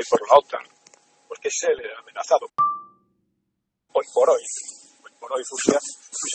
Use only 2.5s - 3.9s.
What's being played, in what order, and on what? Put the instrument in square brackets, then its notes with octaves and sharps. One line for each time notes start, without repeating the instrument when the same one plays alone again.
[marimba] D6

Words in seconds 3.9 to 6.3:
hoy por hoy. Hoy por hoy Rusia, pues